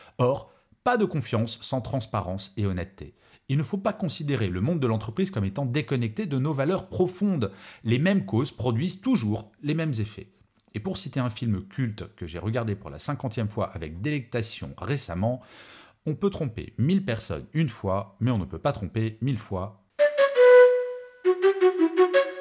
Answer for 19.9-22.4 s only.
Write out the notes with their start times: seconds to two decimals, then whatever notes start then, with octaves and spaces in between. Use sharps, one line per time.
19.99 D5
20.18 C#5
20.36 B4
21.25 F#4
21.43 G4
21.61 F#4
21.79 E4
21.97 F#4
22.14 C#5